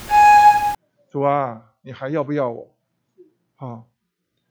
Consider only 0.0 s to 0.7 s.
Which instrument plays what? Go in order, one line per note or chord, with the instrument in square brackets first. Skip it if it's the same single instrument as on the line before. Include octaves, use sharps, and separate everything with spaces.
[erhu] G#5